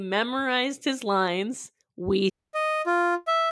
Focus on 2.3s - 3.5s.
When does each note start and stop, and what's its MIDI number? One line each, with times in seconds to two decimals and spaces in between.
2.54 2.82 75
2.86 3.14 65
3.27 3.49 76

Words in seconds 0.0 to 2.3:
memorized his lines, we